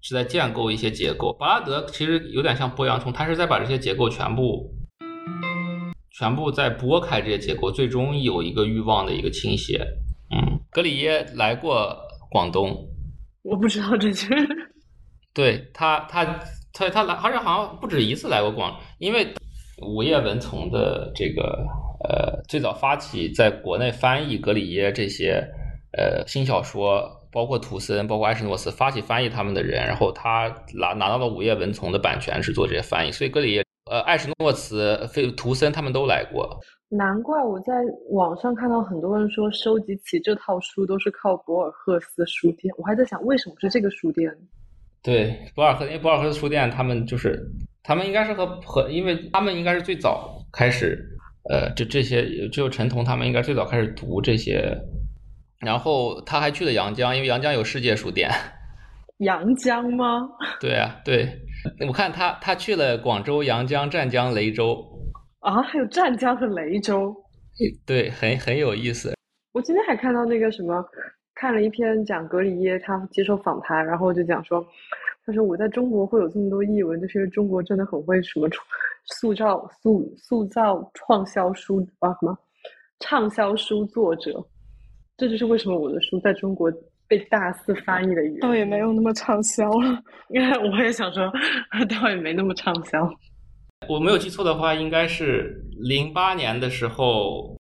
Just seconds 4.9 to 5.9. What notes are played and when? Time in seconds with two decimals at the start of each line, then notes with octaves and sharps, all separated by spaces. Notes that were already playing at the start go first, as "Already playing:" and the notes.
5.01 E4
5.27 F3
5.43 C5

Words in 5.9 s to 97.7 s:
全部在剥开这些结构，最终有一个欲望的一个倾斜。嗯，格里耶来过广东，我不知道这句。对他，他，他，他来，而且好像不止一次来过广，因为午夜文丛的这个呃，最早发起在国内翻译格里耶这些呃新小说。包括图森，包括艾什诺斯发起翻译他们的人，然后他拿拿到了《午夜文丛》的版权是做这些翻译，所以格里呃艾什诺斯、费图森他们都来过。难怪我在网上看到很多人说收集起这套书都是靠博尔赫斯书店，我还在想为什么是这个书店？对，博尔赫，因为博尔赫斯书店他们就是他们应该是和和，因为他们应该是最早开始，呃，就这些只有陈彤他们应该最早开始读这些。然后他还去了阳江，因为阳江有世界书店。阳江吗？对啊，对，我看他他去了广州、阳江、湛江、雷州。啊，还有湛江和雷州。对，很很有意思。我今天还看到那个什么，看了一篇讲格里耶他接受访谈，然后就讲说，他说我在中国会有这么多译文，就是因为中国真的很会什么塑造塑塑造畅销书啊什么畅销书作者。这就是为什么我的书在中国被大肆翻译的原因。倒也没有那么畅销了，因 为我也想说，倒也没那么畅销。我没有记错的话，应该是零八年的时候，